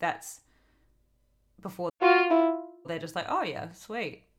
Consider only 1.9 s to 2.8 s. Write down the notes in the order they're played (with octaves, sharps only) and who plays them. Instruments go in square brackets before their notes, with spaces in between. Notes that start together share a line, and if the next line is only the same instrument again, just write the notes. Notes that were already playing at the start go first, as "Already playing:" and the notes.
[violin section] F4 [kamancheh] F#4
[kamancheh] E4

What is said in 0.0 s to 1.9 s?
that's before